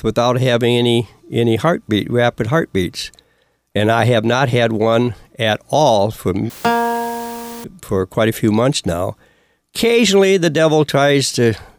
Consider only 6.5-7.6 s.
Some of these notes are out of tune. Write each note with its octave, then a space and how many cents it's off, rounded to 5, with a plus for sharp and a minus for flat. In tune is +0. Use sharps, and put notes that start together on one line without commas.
A#3 +10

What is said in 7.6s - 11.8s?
for quite a few months now. Occasionally, the devil tries to